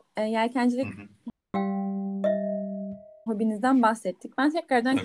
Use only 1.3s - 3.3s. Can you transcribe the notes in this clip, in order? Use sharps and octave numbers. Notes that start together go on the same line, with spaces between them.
G3 G4 F5 G5
D#5 E5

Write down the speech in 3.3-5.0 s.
hobinizden bahsettik. Ben tekrardan evet.